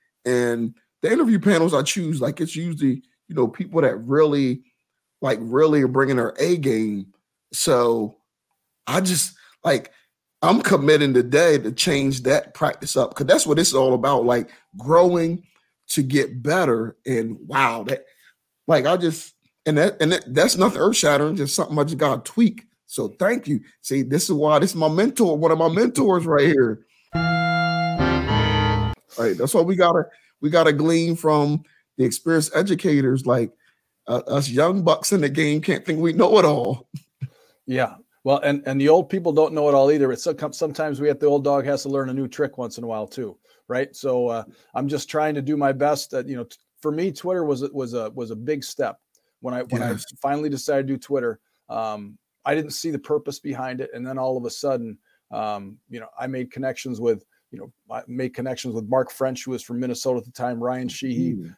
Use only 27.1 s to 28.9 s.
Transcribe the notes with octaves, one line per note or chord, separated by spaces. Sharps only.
E3 F5
D#2 D3 F3 G3 C4
D#2 A2 D#3 G#3 A4 B5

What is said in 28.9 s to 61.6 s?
Right. That's what we gotta we gotta glean from the experienced educators like uh, us young bucks in the game can't think we know it all. Yeah. Well, and and the old people don't know it all either. It's sometimes we have the old dog has to learn a new trick once in a while too, right? So uh, I'm just trying to do my best. That you know, t- for me, Twitter was was a was a big step when I when yes. I finally decided to do Twitter. Um, I didn't see the purpose behind it. And then all of a sudden, um, you know, I made connections with, you know, I made connections with Mark French, who was from Minnesota at the time, Ryan Sheehy mm-hmm.